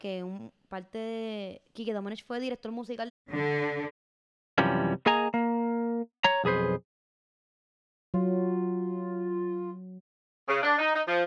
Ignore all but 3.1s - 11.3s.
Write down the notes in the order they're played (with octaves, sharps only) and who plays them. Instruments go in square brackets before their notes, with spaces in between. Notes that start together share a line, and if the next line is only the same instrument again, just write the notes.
[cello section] D3
[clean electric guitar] F#2 C3 E3 F3 G3 C#4
A#3 G#4 D#5 G#5 A#5
A#3
C#5 A#5
B1 F2 G#4 B4 C5
[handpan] F#3 [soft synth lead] F4
[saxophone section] C#3
D4
D#4
D#4
F3